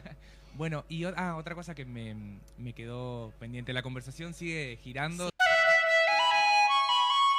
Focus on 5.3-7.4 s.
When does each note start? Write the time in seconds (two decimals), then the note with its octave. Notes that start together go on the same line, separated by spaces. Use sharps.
5.40 F#5
5.46 E5
5.67 E5
5.86 E5
6.08 G#5
6.19 B5
6.31 G#5
6.69 C#6
6.89 B5
7.10 C#6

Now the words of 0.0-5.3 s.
bueno, y ah, otra cosa que me, me quedó pendiente. La conversación sigue girando.